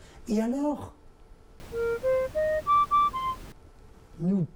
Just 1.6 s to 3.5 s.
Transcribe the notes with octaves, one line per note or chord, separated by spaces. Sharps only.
A#4
C5
D#5
D6
D6
C6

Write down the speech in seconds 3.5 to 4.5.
nous